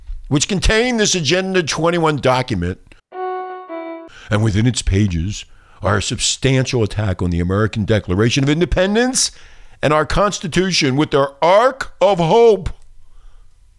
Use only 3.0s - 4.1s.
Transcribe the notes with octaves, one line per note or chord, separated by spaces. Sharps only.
F#4
E4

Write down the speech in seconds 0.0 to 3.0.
which contained this Agenda 21 document,